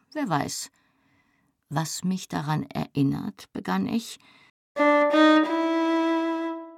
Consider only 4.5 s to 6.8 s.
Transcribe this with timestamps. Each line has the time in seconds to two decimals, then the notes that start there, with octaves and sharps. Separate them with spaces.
4.77 D4
5.12 D#4
5.47 E4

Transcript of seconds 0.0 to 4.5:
wer weiß. Was mich daran erinnert, begann ich,